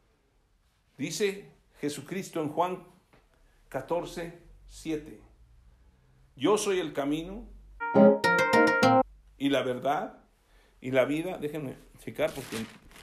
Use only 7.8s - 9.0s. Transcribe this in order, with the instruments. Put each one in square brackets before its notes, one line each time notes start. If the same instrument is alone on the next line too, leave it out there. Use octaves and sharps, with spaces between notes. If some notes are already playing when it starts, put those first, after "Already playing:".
Already playing: [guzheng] A#4
[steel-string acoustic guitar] C3 F3 G#3 C#4
[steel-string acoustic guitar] F3 [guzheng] A#4
[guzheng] C5
[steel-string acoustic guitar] A#3 D#4 [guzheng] A#4
[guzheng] A#4
[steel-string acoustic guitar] A#2 [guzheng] C4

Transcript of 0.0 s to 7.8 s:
Dice Jesucristo en Juan 14, 7. Yo soy el camino